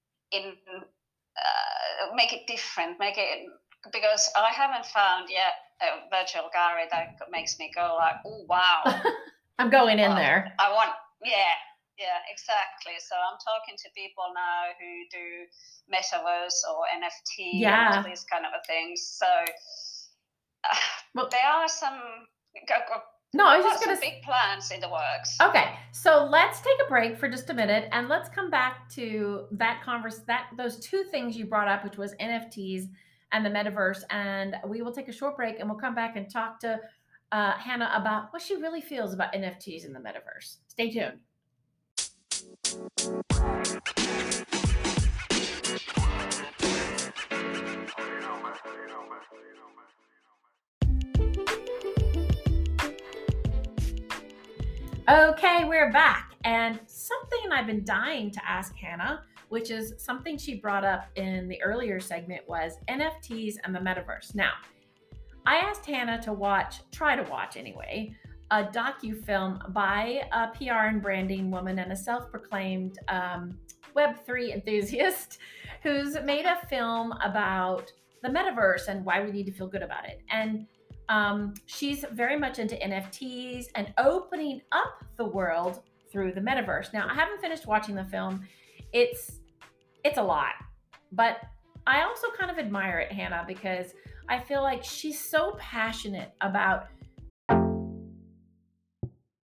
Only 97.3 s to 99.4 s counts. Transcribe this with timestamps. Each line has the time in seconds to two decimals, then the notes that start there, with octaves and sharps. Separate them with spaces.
97.49 F2 A3 G4 F5 A#5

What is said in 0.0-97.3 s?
in uh, make it different, make it because I haven't found yet a virtual gallery that makes me go like, oh wow, I'm going in Wow. there. I want, yeah, yeah, exactly. So I'm talking to people now who do metaverse or NFT Yeah. and all these kind of things. So uh, Well- there are some. No, I was just gonna. s- big plans in the works. Okay, so let's take a break for just a minute and let's come back to that converse that those two things you brought up, which was NFTs and the metaverse. And we will take a short break and we'll come back and talk to uh, Hanna about what she really feels about NFTs in the metaverse. Stay tuned. Okay, we're back. And something I've been dying to ask Hanna, which is something she brought up in the earlier segment, was NFTs and the metaverse. Now, I asked Hanna to watch, try to watch anyway, a docu-film by a PR and branding woman and a self-proclaimed um, Web3 enthusiast who's made a film about the metaverse and why we need to feel good about it. And um, she's very much into NFTs and opening up the world through the metaverse. Now, I haven't finished watching the film. It's it's a lot, but I also kind of admire it, Hanna, because I feel like she's so passionate about